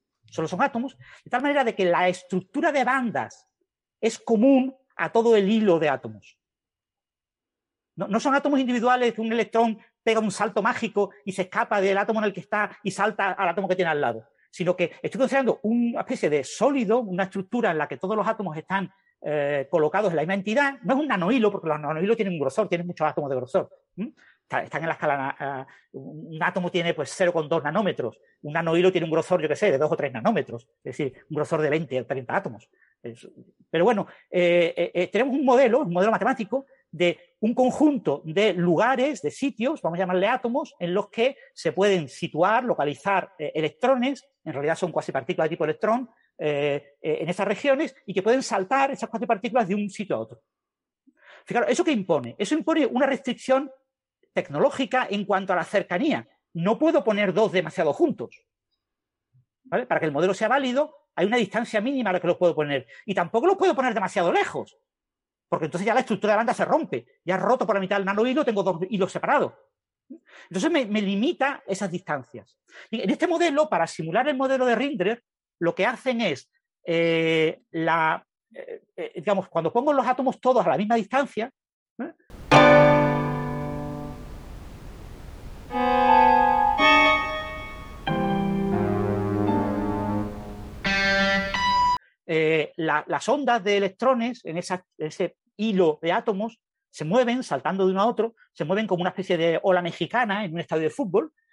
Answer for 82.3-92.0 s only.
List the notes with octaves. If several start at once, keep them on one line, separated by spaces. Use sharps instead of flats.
D3 F3 G3 B3 D5
B3 C5 G#5
A5
D4 G4 D#5 A5 C#6
E3 G3 A#3 C5 G5
G#2 F4
A#3 D4 A5
G3
B5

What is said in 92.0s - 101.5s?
las ondas de electrones en ese hilo de átomos se mueven saltando de uno a otro, se mueven como una especie de ola mexicana en un estadio de fútbol,